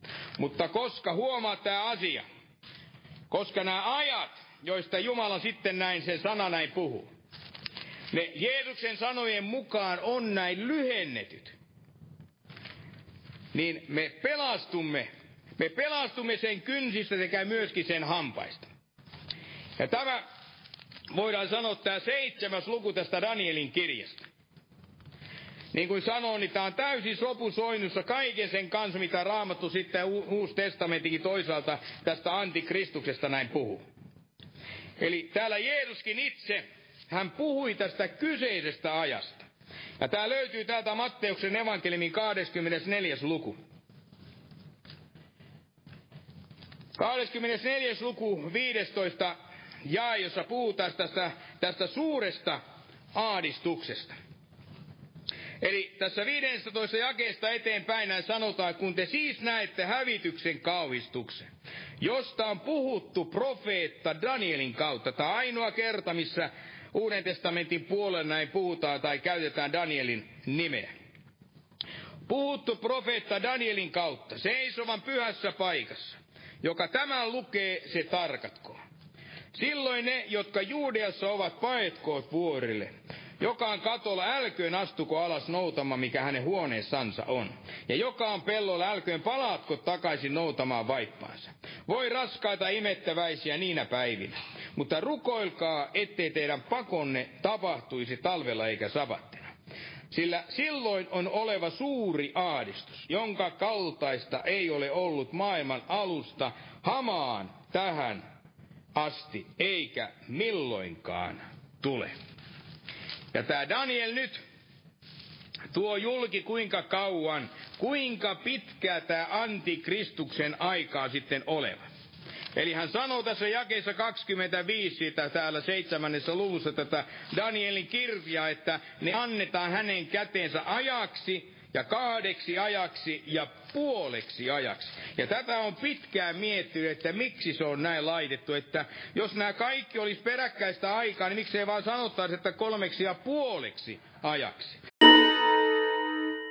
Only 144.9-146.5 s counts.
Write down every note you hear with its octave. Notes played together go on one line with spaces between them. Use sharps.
D#4 A4 B4 A#6 F#7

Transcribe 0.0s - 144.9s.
Mutta koska huomaa tämä asia, koska nämä ajat, joista Jumala sitten näin sen sana näin puhuu, ne Jeesuksen sanojen mukaan on näin lyhennetyt, niin me pelastumme, me pelastumme sen kynsistä sekä myöskin sen hampaista. Ja tämä voidaan sanoa tämä seitsemäs luku tästä Danielin kirjasta. Niin kuin sanoin, niin tämä on täysin sopusoinnussa kaiken sen kanssa, mitä Raamattu sitten Uusi testamentinkin toisaalta tästä antikristuksesta näin puhuu. Eli täällä Jeesuskin itse, hän puhui tästä kyseisestä ajasta. Ja tämä löytyy täältä Matteuksen evankeliumin 24. luku. 24. luku 15 jae, jossa puhutaan tästä, tästä suuresta aadistuksesta. Eli tässä 15 jakeesta eteenpäin näin sanotaan, kun te siis näette hävityksen kauhistuksen, josta on puhuttu profeetta Danielin kautta. Tämä ainoa kerta, missä Uuden testamentin puolella näin puhutaan tai käytetään Danielin nimeä. Puhuttu profeetta Danielin kautta, seisovan pyhässä paikassa. Joka tämän lukee, se tarkatkoon. Silloin ne, jotka Juudeassa ovat, paetkoot vuorille. Jokaan katolla älköön astuko alas noutama, mikä hänen huoneessansa on. Ja joka on pellolla älköön palaatko takaisin noutamaan vaippaansa. Voi raskaita imettäväisiä niinä päivinä. Mutta rukoilkaa, ettei teidän pakonne tapahtuisi talvella eikä sabattina. Sillä silloin on oleva suuri aadistus, jonka kaltaista ei ole ollut maailman alusta hamaan tähän asti, eikä milloinkaan tule. Ja tämä Daniel nyt tuo julki kuinka kauan, kuinka pitkä tämä antikristuksen aikaa sitten oleva. Eli hän sanoo tässä jakeessa 25 siitä täällä seitsemännessä luvussa tätä Danielin kirjaa, että ne annetaan hänen käteensä ajaksi, ja kahdeksi ajaksi ja puoleksi ajaksi. Ja tätä on pitkään miettinyt, että miksi se on näin laitettu, että jos nämä kaikki olisi peräkkäistä aikaa, niin miksei vaan sanottaisi, että kolmeksi ja puoleksi ajaksi.